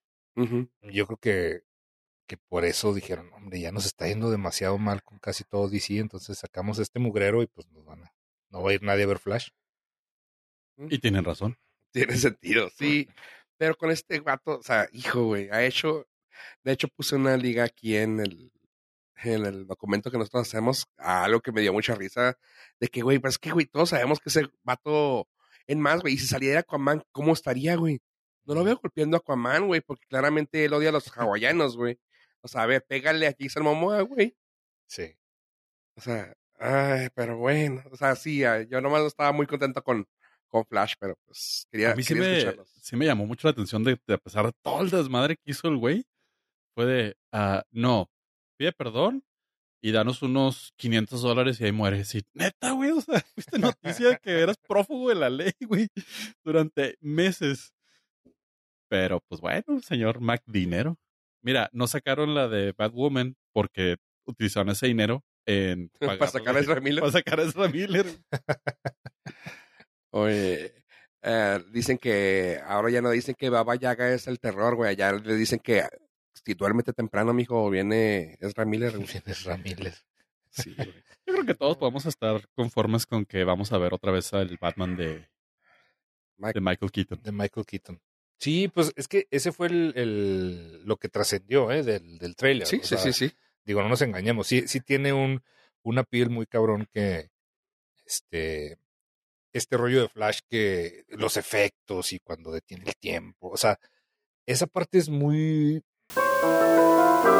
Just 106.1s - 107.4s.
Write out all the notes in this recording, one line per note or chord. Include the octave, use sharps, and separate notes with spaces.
C5 C#5
E3
A4
B4
F4
F#2 G4 E5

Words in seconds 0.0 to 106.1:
Yo creo que, que por eso dijeron, hombre, ya nos está yendo demasiado mal con casi todo DC, entonces sacamos este mugrero y pues nos van a, no va a ir nadie a ver Flash. Y tienen razón. Tiene sentido, sí. Pero con este gato, o sea, hijo, güey, ha hecho, de hecho puse una liga aquí en el, en el documento que nosotros hacemos, a algo que me dio mucha risa, de que, güey, pues es que, güey, todos sabemos que ese vato, en más, güey, y si saliera Aquaman, ¿cómo estaría, güey? No lo veo golpeando a Aquaman, güey, porque claramente él odia a los hawaianos, güey. O sea, a ver, pégale a Jason Momoa, güey. Sí. O sea, ay, pero bueno, o sea, sí, yo nomás no estaba muy contento con, con Flash, pero pues quería, A mí sí quería me, escucharlos. sí me llamó mucho la atención de, de a pesar de todo el desmadre que hizo el güey, fue de, ah, no, pide perdón y danos unos 500 dólares y ahí mueres. Y neta, güey, o sea, fuiste noticia de que eras prófugo de la ley, güey, durante meses. Pero pues bueno, señor Mac Dinero. Mira, no sacaron la de Batwoman porque utilizaron ese dinero en Para sacar a Ezra Miller. Para sacar a Ezra Miller. Oye, eh, dicen que ahora ya no dicen que Baba Yaga es el terror, güey. Ya le dicen que si duérmete temprano, mijo, viene Ezra Miller. güey. Tienes Ramírez. Sí, güey. Yo creo que todos podemos estar conformes con que vamos a ver otra vez al Batman de, Mike- de Michael Keaton. de Michael Keaton. Sí, pues es que ese fue el, el- lo que trascendió ¿eh? del, del trailer. sí, o sí, sea, sí, sí. Digo, no nos engañemos. Sí, sí tiene un, una piel muy cabrón que este, este rollo de Flash que los efectos y cuando detiene el tiempo. O sea, esa parte es muy,